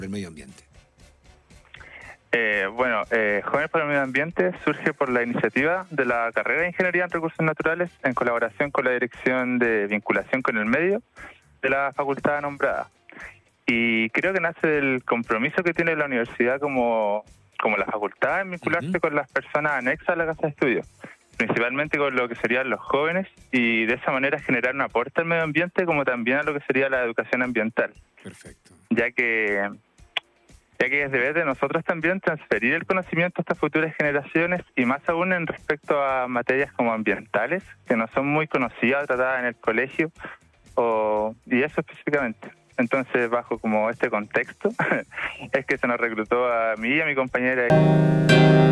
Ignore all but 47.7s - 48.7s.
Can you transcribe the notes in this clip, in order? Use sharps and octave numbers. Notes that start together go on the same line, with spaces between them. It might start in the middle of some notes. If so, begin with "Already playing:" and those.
Already playing: C3 D#3 F#3 G5
C3 D#3 F#3 G5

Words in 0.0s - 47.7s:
el medio ambiente? Eh, bueno, eh, Jóvenes por el Medio Ambiente surge por la iniciativa de la carrera de Ingeniería en Recursos Naturales en colaboración con la Dirección de Vinculación con el Medio de la facultad nombrada. Y creo que nace del compromiso que tiene la universidad como, como la facultad en vincularse con las personas anexas a la casa de estudio, principalmente con lo que serían los jóvenes y de esa manera generar un aporte al medio ambiente como también a lo que sería la educación ambiental. Perfecto. ya que ya que es deber de nosotros también transferir el conocimiento a estas futuras generaciones y más aún en respecto a materias como ambientales que no son muy conocidas o tratadas en el colegio o y eso específicamente entonces bajo como este contexto es que se nos reclutó a mí y a mi compañera